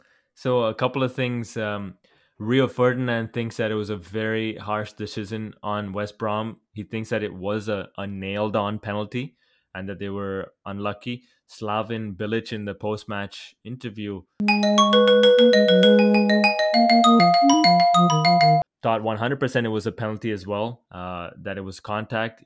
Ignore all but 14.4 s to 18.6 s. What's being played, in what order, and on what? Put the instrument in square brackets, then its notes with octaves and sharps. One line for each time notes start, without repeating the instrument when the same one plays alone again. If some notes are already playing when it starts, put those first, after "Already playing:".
Already playing: [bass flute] G#3
[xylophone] G#5
D#5
C#6
B4
B4
B4
[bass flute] A#3 [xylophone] B4
[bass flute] G#3 [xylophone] D#5
[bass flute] F#3 [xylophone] B4
[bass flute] G#3 [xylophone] B4
[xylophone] G#5
G#5
D#5
G#5
D#5
[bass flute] A#3 [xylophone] F5
[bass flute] A#3 [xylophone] F5
[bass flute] A#3 [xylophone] D#6
[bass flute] F3 [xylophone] F5
[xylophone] F5
[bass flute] C#4
[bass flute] D#4 [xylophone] B5
[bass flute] F3 [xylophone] F5
[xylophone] F5
[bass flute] F3 [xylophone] D#6
[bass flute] D#3 [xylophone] B5
[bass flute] F3 [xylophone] F5
[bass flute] D#3 [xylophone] F5